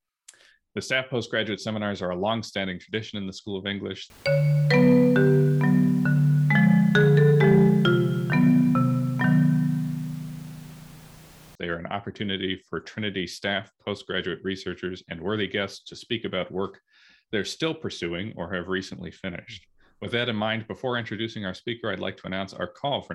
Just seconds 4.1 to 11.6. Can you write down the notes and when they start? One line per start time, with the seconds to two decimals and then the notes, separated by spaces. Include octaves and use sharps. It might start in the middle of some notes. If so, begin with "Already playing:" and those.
4.26 D3 C#5
4.71 F#3 B3 B4
5.16 D3 G4
5.61 F#3 B3
6.05 D3
6.50 F3 G#3
6.95 D3 G#4
7.17 A4
7.40 F3 G#3 G4
7.85 C3 F4
8.30 D#3 F#3 B3
8.75 C3
9.19 D#3 F#3 B3